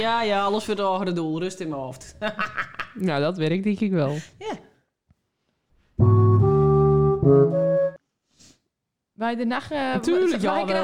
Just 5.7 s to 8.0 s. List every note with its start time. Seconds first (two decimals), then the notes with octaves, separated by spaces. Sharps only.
5.99 G#2 B2 E3 F#4
6.40 D2 G4
7.23 C#3 E3
7.51 C#5